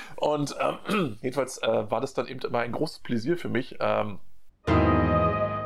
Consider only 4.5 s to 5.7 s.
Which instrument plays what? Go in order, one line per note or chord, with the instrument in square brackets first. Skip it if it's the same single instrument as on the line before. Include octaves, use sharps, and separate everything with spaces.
[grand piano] B1 G#2 E4 [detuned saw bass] E2 [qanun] D#3 A#3 C5 [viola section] D#5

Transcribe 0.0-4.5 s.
Und ähm, jedenfalls äh, war das dann eben immer ein großes Pläsier für mich, ähm,